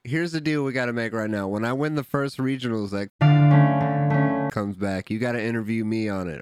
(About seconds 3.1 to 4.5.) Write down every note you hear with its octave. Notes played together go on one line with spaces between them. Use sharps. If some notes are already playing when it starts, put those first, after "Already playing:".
D3 D5 F5
A3 C#4
D3
A3 C#4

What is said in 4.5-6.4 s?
comes back, you got to interview me on it,